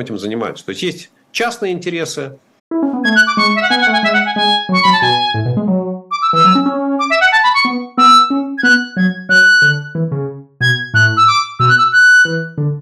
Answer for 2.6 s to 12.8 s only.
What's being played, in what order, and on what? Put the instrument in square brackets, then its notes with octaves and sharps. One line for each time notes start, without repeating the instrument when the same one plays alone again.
[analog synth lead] E4
C#4
B3
[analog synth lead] A3 [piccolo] G#6
[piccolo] F#6
D6
[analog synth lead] G#3 [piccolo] C#6
[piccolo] E5
F#5
[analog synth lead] B3 [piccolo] G#5
[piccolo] F#5
[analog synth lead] A3
[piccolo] G#5
[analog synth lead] G#3 [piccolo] E5
[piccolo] F#5
G#5
[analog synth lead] G#3 [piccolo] G#5
[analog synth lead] F#3
[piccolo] C#6
[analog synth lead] F#3 [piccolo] B5
[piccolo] A5
[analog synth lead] B2 [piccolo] G#5
[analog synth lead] A2
B2
G#3
F#3
[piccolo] D6
E6
[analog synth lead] E3 [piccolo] E6
[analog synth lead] F#3
C#4
C#4
[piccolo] D6
E5
F#5
A5
B5
C#6
[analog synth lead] B3
[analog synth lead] B3 [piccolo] E6
[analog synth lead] C#4
[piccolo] G#6
[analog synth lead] B3 [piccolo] F#6
[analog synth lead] F#3 [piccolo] G#6
[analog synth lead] F#3 [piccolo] F#6
[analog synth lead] D3
E3
C#3
[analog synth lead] B2 [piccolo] G#6
[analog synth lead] A2 [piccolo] F#6
[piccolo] E6
D6
[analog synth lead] B2 [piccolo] E6
[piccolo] F#6
E6
F#6
[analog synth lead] E3
D3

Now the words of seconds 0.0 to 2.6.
этим занимаются. То есть есть частные интересы,